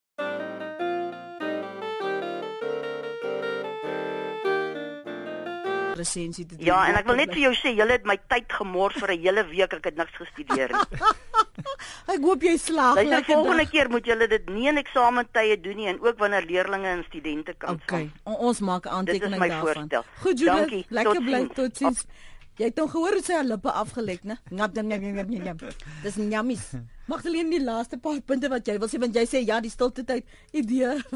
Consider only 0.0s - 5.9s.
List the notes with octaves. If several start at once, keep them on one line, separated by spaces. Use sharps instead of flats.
A2 G3 C4 D4
D#4
D#4
A#2 F3 C4 F4
F4
A2 G3 C4 D#4
G4
A4
D#3 G3 C4 G4
F4
A4
D3 A3 C4 A#4
A#4
A#4
D3 G3 C4 A#4
A#4
A4
D#3 G3 C4
D#3 A#3 G4
D4
A#2 F3 A3 C4 D4
D#4
F4
A#2 F3 A3 G4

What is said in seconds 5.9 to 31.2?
resensie te doen. Ja, en ek wil net vir jou sê, julle het my tyd gemors vir 'n hele week. Ek het niks gestudeer nie. Ek hoop jy slaag Luister, lekker. volgende dag. keer moet julle dit nie in eksamentye doen nie en ook wanneer leerdlinge en studente kan Okay. O, ons maak aantekening daarvan. voorstel. Goed, Judith. Dankie. Lekker bly ziens. tot sins. Jy het hom gehoor hoe sy haar lippe afgelek, né? Ngap dan ngap ngap ngap. Dis njammies. Magdalene die laaste paar punte wat jy wil sê want jy sê ja, die stilte tyd idee